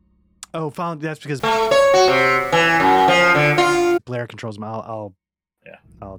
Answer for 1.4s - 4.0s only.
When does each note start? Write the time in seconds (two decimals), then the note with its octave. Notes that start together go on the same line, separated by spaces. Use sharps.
1.43 A3
1.71 C#5
1.94 F#4
2.08 C3
2.52 E3
2.80 F#2
3.08 F3
3.35 D3
3.58 F4